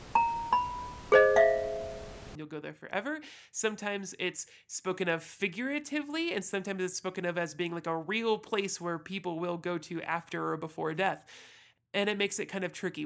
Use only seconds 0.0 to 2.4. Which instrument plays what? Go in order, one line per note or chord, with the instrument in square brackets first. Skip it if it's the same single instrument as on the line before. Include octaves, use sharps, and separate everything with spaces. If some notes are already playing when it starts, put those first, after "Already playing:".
[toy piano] A#5
B5
G#4 C5 D#5
E5 F5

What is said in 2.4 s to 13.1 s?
you'll go there forever. Sometimes it's spoken of figuratively, and sometimes it's spoken of as being like a real place where people will go to after or before death. And it makes it kind of tricky.